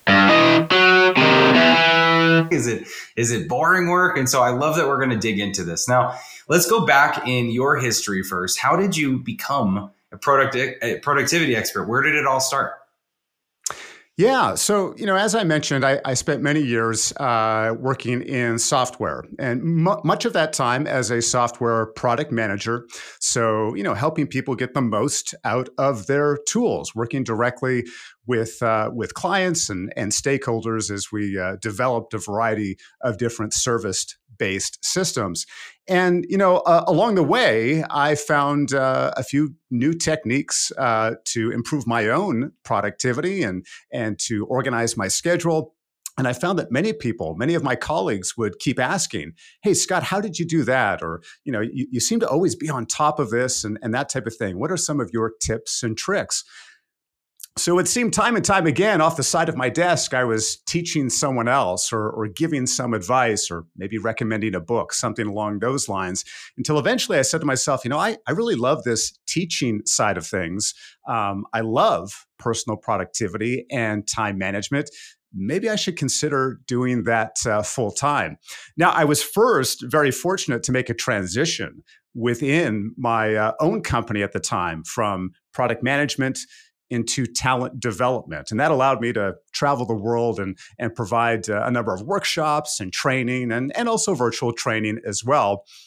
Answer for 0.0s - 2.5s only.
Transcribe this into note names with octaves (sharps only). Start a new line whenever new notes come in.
G2
E3 D#5
F#3
C3 D#3
E2 E3
E3